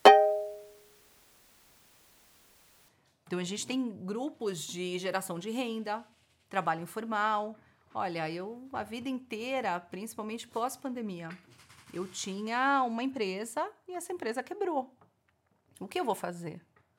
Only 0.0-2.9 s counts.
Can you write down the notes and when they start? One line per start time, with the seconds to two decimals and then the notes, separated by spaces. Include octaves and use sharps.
0.05 G#4 D#5 G5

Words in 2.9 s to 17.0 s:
Então a gente tem grupos de geração de renda, trabalho informal. Olha, eu a vida inteira, principalmente pós-pandemia, eu tinha uma empresa e essa empresa quebrou. O que eu vou fazer?